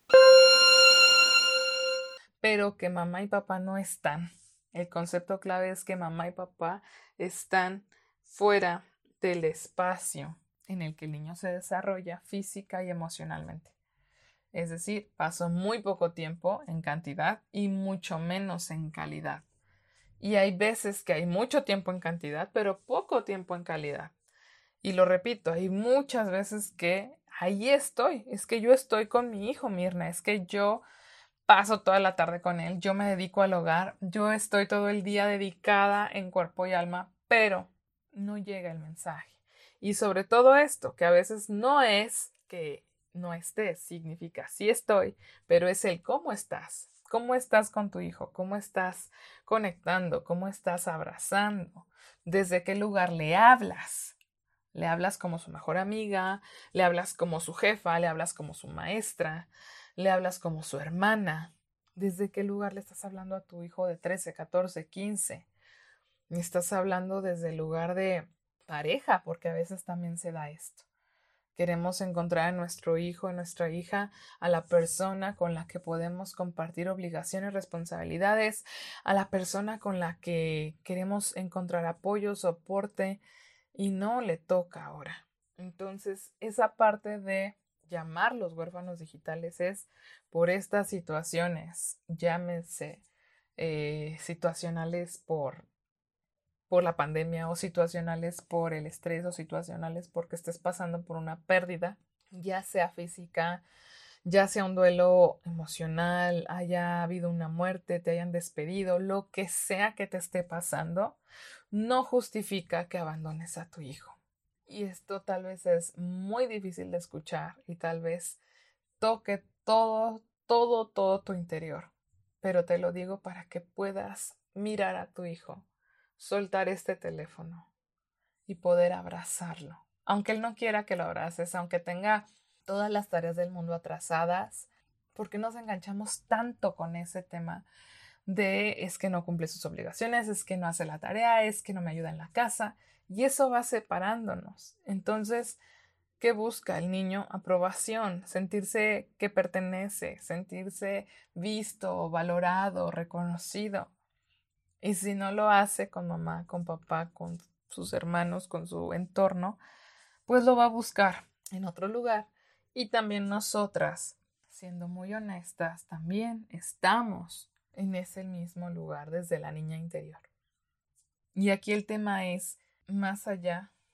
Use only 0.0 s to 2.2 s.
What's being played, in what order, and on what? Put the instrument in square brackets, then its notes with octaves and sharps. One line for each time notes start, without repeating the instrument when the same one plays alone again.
[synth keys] C5 [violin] F6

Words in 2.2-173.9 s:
pero que mamá y papá no están. El concepto clave es que mamá y papá están fuera del espacio en el que el niño se desarrolla física y emocionalmente. Es decir, pasó muy poco tiempo en cantidad y mucho menos en calidad. Y hay veces que hay mucho tiempo en cantidad, pero poco tiempo en calidad. Y lo repito, hay muchas veces que ahí estoy, es que yo estoy con mi hijo, Mirna, es que yo paso toda la tarde con él, yo me dedico al hogar, yo estoy todo el día dedicada en cuerpo y alma, pero no llega el mensaje. Y sobre todo esto, que a veces no es que no estés, significa sí estoy, pero es el cómo estás, cómo estás con tu hijo, cómo estás conectando, cómo estás abrazando, desde qué lugar le hablas. Le hablas como su mejor amiga, le hablas como su jefa, le hablas como su maestra, le hablas como su hermana. ¿Desde qué lugar le estás hablando a tu hijo de 13, 14, 15? Estás hablando desde el lugar de pareja, porque a veces también se da esto. Queremos encontrar en nuestro hijo, en nuestra hija, a la persona con la que podemos compartir obligaciones, responsabilidades, a la persona con la que queremos encontrar apoyo, soporte, y no le toca ahora. Entonces, esa parte de llamar los huérfanos digitales es por estas situaciones, llámense eh, situacionales por, por la pandemia o situacionales por el estrés o situacionales porque estés pasando por una pérdida, ya sea física, ya sea un duelo emocional, haya habido una muerte, te hayan despedido, lo que sea que te esté pasando, no justifica que abandones a tu hijo. Y esto tal vez es muy difícil de escuchar y tal vez toque todo, todo, todo tu interior. Pero te lo digo para que puedas mirar a tu hijo, soltar este teléfono y poder abrazarlo. Aunque él no quiera que lo abraces, aunque tenga todas las tareas del mundo atrasadas, porque nos enganchamos tanto con ese tema de es que no cumple sus obligaciones, es que no hace la tarea, es que no me ayuda en la casa, y eso va separándonos. Entonces, ¿qué busca el niño? Aprobación, sentirse que pertenece, sentirse visto, valorado, reconocido. Y si no lo hace con mamá, con papá, con sus hermanos, con su entorno, pues lo va a buscar en otro lugar. Y también nosotras, siendo muy honestas, también estamos en ese mismo lugar desde la niña interior. Y aquí el tema es más allá